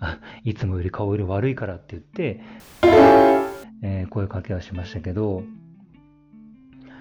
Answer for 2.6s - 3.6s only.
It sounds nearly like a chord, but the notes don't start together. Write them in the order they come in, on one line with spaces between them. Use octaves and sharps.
F4 E4 A4 C#4 G4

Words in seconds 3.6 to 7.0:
えー、声かけはしましたけど、